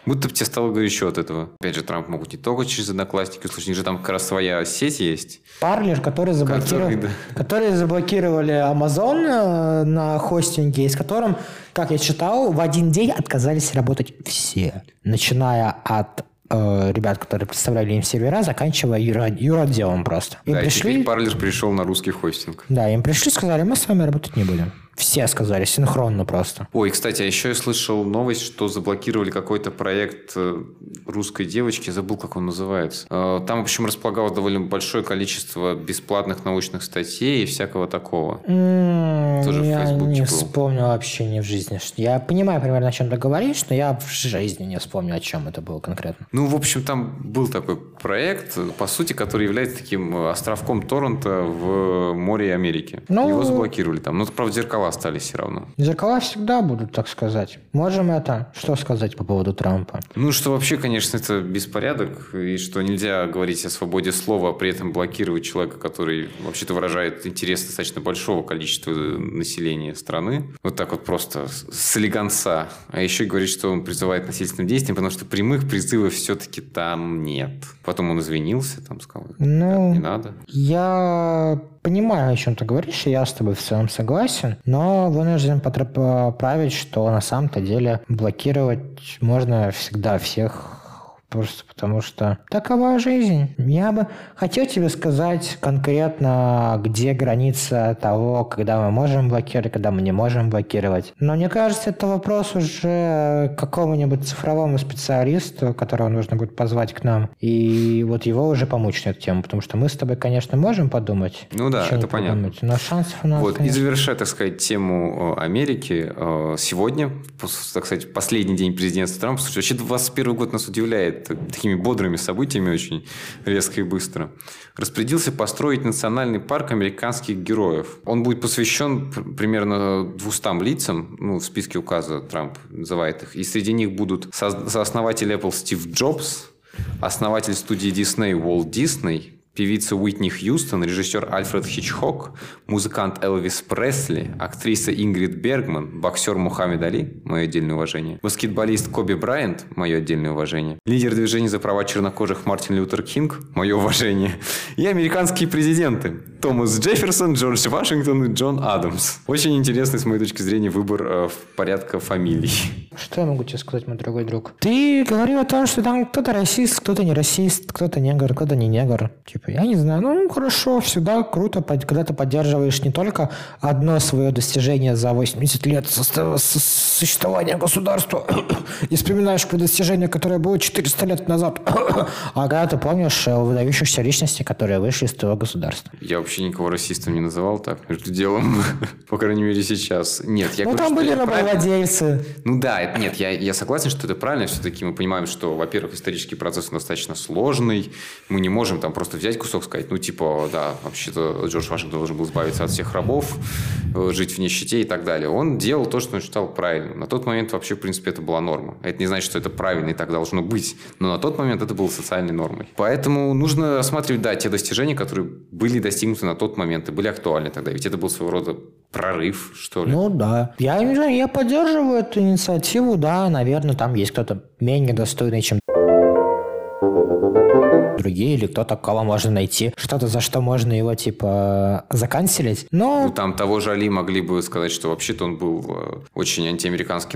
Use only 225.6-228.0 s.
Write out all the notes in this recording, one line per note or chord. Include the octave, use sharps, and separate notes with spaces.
C5
F2 D5
E5
C5
A#4
G2
F2
F2
G2
A2 A4
C3 C5
D5
E3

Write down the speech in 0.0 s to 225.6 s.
Будто бы тебе стало горячо от этого. Опять же, Трамп могут не только через одноклассники услышать, у них же там как раз своя сеть есть. Парлер, который заблокировали, Который, которые заблокировали Amazon э, на хостинге, и с которым, как я читал, в один день отказались работать все. Начиная от э, ребят, которые представляли им сервера, заканчивая юро- юротделом просто. Им да, и пришли, теперь Парлер пришел на русский хостинг. да, им пришли, сказали, мы с вами работать не будем. Все сказали, синхронно просто. Ой, кстати, а еще я слышал новость, что заблокировали какой-то проект э, русской девочки, забыл, как он называется. Э, Там, в общем, располагалось довольно большое количество бесплатных научных статей и всякого такого. Тоже в я Фейсбуке не был. вспомнил вообще не в жизни. Я понимаю примерно, о чем ты говоришь, но я в жизни не вспомню, о чем это было конкретно. Ну, в общем, там был такой проект, по сути, который является таким островком торрента в море Америки. Ну- Его заблокировали там. Ну, правда, зеркала остались все равно. Зеркала всегда будут, так сказать. Можем это... Что сказать по поводу Трампа? Ну, что вообще, конечно, это беспорядок, и что нельзя говорить о свободе слова, а при этом блокировать человека, который вообще-то выражает интерес достаточно большого количества населения страны. Вот так вот просто с- элеганца. А еще говорит, что он призывает насильственным действиям, потому что прямых призывов все-таки там нет. Потом он извинился, там сказал, Ну, не надо. я понимаю, о чем ты говоришь, и я с тобой в целом согласен, но вынужден поправить, что на самом-то деле блокировать можно всегда всех Просто потому что такова жизнь. Я бы хотел тебе сказать конкретно, где граница того, когда мы можем блокировать, когда мы не можем блокировать. Но мне кажется, это вопрос уже какому-нибудь цифровому специалисту, которого нужно будет позвать к нам, и вот его уже помочь на эту тему, потому что мы с тобой, конечно, можем подумать. Ну да, это понятно. Но шансов у нас... Вот, и завершая, так сказать, тему э, Америки, э, сегодня, так сказать, последний день президентства Трампа, вообще 21 год нас удивляет такими бодрыми событиями очень резко и быстро, распорядился построить национальный парк американских героев. Он будет посвящен примерно 200 лицам, ну, в списке указа Трамп называет их, и среди них будут сооснователь Apple Стив Джобс, основатель студии Disney Уолт Дисней, певица Уитни Хьюстон, режиссер Альфред Хичкок, музыкант Элвис Пресли, актриса Ингрид Бергман, боксер Мухаммед Али, мое отдельное уважение, баскетболист Коби Брайант, мое отдельное уважение, лидер движения за права чернокожих Мартин Лютер Кинг, мое уважение, и американские президенты Томас Джефферсон, Джордж Вашингтон и Джон Адамс. Очень интересный, с моей точки зрения, выбор э, порядка фамилий. Что я могу тебе сказать, мой дорогой друг? Ты говорил о том, что там кто-то расист, кто-то не расист, кто-то негр, кто-то не негр. Типа, я не знаю, ну хорошо, всегда круто, когда ты поддерживаешь не только одно свое достижение за 80 лет существования государства и вспоминаешь про достижение, которое было 400 лет назад, а когда ты помнишь выдающихся личностей, которые вышли из твоего государства. Я вообще никого расистом не называл так, между делом, по крайней мере сейчас. Нет, я Ну говорю, там были рабовладельцы. Ну да, нет, я, я согласен, что это правильно. Все-таки мы понимаем, что, во-первых, исторический процесс достаточно сложный. Мы не можем там просто взять кусок сказать, ну, типа, да, вообще-то Джордж Вашингтон должен был избавиться от всех рабов, э, жить в нищете и так далее. Он делал то, что он считал правильным. На тот момент вообще, в принципе, это была норма. Это не значит, что это правильно и так должно быть, но на тот момент это было социальной нормой. Поэтому нужно рассматривать, да, те достижения, которые были достигнуты на тот момент и были актуальны тогда. Ведь это был своего рода прорыв, что ли. Ну да. Я не знаю, я поддерживаю эту инициативу, да, наверное, там есть кто-то менее достойный, чем